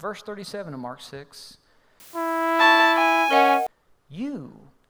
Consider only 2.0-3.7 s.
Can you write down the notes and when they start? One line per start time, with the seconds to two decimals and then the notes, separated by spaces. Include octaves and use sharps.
2.16 E4
2.59 A5 B5 C#6
2.96 G#5
3.31 C#4 A#4 D#5 F#5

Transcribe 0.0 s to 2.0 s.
Verse 37 of Mark 6